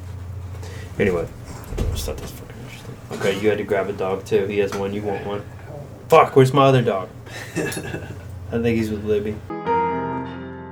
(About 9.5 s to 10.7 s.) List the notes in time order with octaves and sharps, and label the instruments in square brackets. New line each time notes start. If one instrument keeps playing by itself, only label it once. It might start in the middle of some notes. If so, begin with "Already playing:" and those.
Already playing: [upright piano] E3 G#3 G#4
F2 A#4
C3
F2
G3